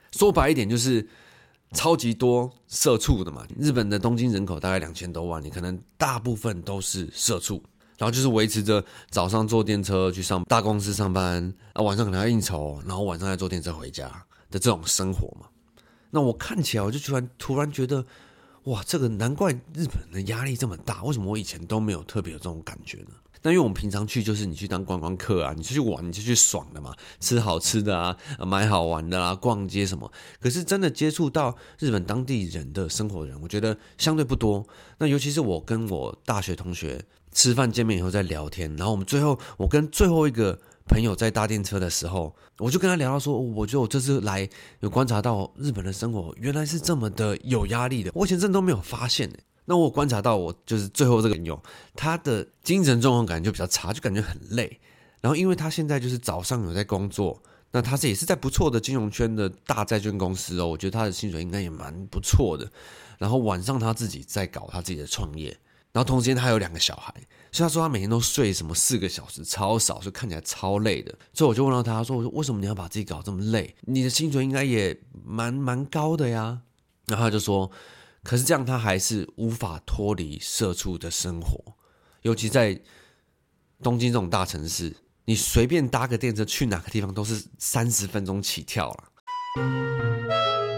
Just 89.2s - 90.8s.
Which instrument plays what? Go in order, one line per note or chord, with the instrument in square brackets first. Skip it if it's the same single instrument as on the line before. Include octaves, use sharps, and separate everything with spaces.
[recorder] B5
[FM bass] C3 [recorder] A#4
[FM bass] A#2
[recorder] C#5 [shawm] E5
[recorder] G#4